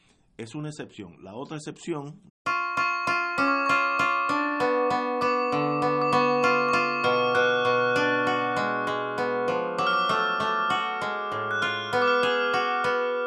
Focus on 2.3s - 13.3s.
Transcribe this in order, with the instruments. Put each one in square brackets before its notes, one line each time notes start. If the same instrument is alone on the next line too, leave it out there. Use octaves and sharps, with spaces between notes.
[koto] F4 [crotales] C#6
[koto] F4 [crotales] C#6
[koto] F4 [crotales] C#6
[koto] C#4 [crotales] D6
[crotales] C#6
[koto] F4 [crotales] C#6
[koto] F4
D4
B3
B3
[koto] B3 [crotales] D6
[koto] D3
B3
[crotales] D6
[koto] B3 [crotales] C#6
[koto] F4 [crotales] C#6
[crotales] C#6
[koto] F4 [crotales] D6
[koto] B2 [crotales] F6
[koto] B2 [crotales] F#6
[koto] B2 [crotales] C#6
[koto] D4
F#4
G#3
G#3
B3
F3
[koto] F#3 [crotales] D6
[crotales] F6
D6
[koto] A3
A3
F#4
G#3
A2
[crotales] F#6
[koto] F4 [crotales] F6
[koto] B3
[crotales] D6
F6
[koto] G#4
F#4
B3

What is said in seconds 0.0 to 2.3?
Es una excepción. La otra excepción